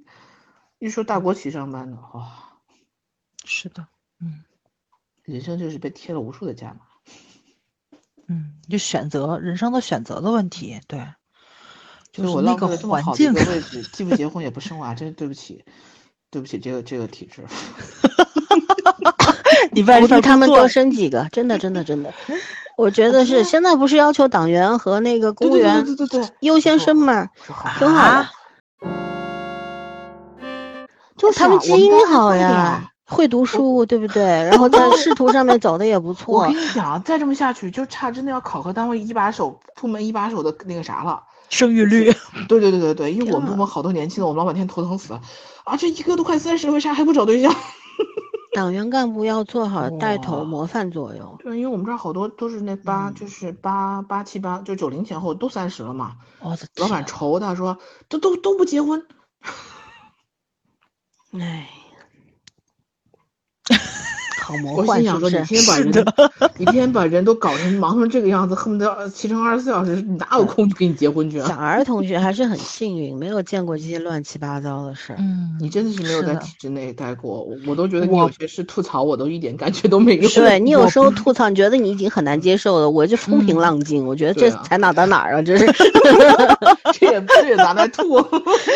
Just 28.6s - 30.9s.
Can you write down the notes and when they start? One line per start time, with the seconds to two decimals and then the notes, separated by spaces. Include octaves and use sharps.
28.82 D2 F3 G3 C#5 F5
30.39 C4 D5